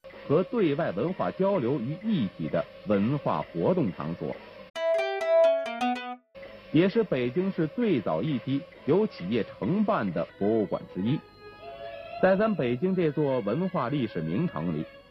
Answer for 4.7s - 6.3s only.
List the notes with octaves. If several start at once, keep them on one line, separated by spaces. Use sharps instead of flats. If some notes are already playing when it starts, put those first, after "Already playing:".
E4
G#4
G4
E4
C#4
A#3
B3
B3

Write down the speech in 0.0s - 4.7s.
和对外文化交流于一体的文化活动场所。